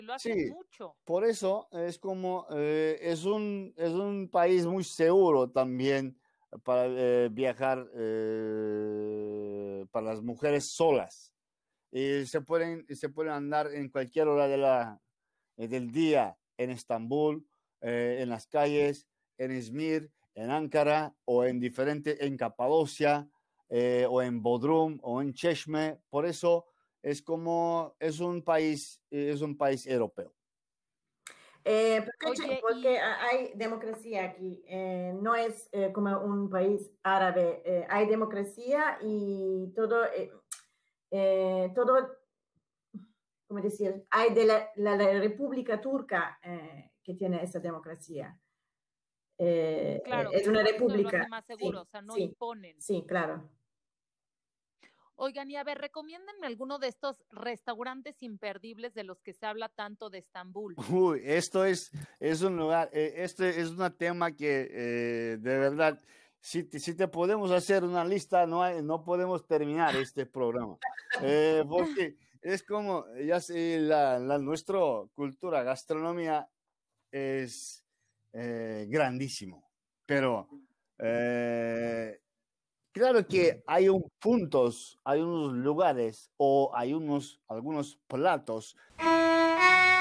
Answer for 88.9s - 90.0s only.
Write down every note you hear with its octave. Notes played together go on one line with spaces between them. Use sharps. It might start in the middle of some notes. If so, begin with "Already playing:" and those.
E4
F#4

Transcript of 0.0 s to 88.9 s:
sí, por eso es como, es, un, es un país muy seguro también para viajar para las mujeres solas. Y se pueden, se pueden andar en cualquier hora de la, eh, del día en Estambul, eh, en las calles, en Izmir, en Ankara o en diferentes, en Capadocia eh, o en Bodrum o en Cheshme. Por eso es como, es un país, es un país europeo. Porque, hay democracia aquí, no es como un país árabe, hay democracia y todo, todo, ¿cómo decir? Hay de la, República Turca que tiene esa democracia. claro, es una república. Más seguro, o sea, no imponen. Sí, claro. Oigan, y a ver, recomiéndenme alguno de estos restaurantes imperdibles de los que se habla tanto de Estambul. Uy, esto es, es un lugar, eh, este es un tema que eh, de verdad, si te, si te podemos hacer una lista, no, no podemos terminar este programa. Eh, porque es como, ya sé, la, la nuestra cultura, gastronomía es grandísimo, pero Claro que hay un puntos, hay unos lugares o hay unos, algunos platos